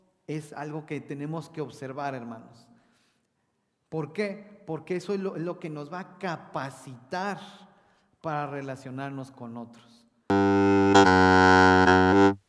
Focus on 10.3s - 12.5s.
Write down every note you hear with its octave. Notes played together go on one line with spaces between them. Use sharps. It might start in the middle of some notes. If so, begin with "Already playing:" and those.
Already playing: G2
G2
F#2
F#2
G2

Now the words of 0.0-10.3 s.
es algo que tenemos que observar, hermanos. ¿Por qué? Porque eso es lo, que nos va a capacitar para relacionarnos con otros.